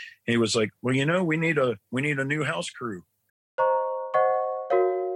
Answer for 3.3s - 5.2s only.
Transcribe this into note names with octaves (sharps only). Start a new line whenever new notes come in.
C5 D#5 A#5 C#6
C5 D#5 F#5 C#6
F#4 A#4 C#5 F5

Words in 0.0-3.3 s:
he was like, "Well, you know, we need a we need a new house crew."